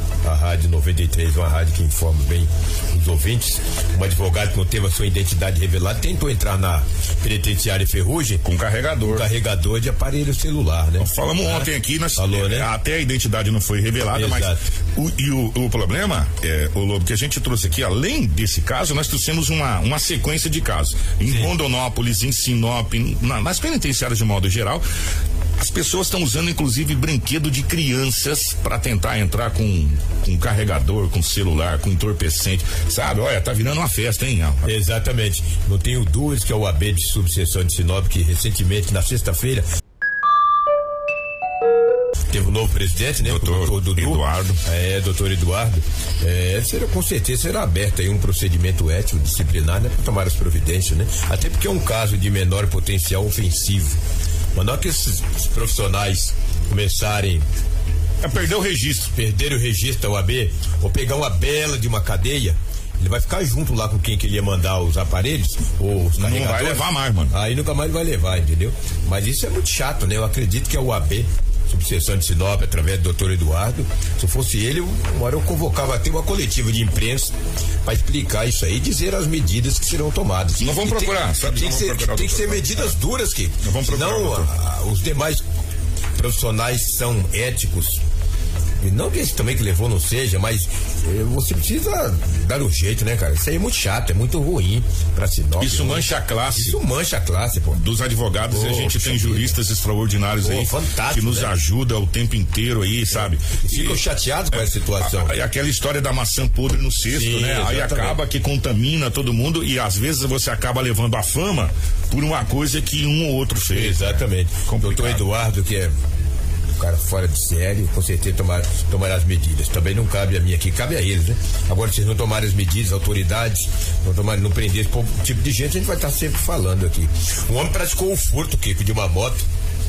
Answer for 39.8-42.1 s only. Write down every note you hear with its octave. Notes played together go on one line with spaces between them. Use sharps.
G#6
D6
D5
E7
F#5
A#4
B4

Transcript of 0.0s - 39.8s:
a Rádio 93 é uma rádio que informa bem os ouvintes. Um advogado que não teve a sua identidade revelada tentou entrar na penitenciária Ferrugem Com carregador. um carregador de aparelho celular, né? Falamos Ah, ontem aqui, nós, Falou, né? até a identidade não foi revelada, Exato. mas o, e o, o problema, é, o Lobo, que a gente trouxe aqui, além desse caso, nós trouxemos uma, uma sequência de casos. Em Sim. Rondonópolis, em Sinop, na- nas penitenciárias de modo geral, as pessoas estão usando inclusive brinquedo de crianças para tentar entrar com, com carregador, com celular, com entorpecente. Sabe, olha, tá virando uma festa, hein? Exatamente. Não tenho dúvidas que é o AB de subseção de Sinop, que recentemente, na sexta-feira,